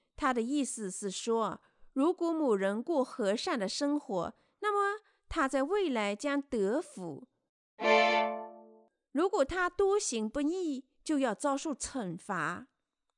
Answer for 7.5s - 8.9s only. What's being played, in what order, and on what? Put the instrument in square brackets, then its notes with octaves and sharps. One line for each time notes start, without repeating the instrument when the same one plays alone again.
[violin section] A3 F4 A4 D5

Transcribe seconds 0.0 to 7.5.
他的意思是说，如果某人过和善的生活，那么他在未来将得福；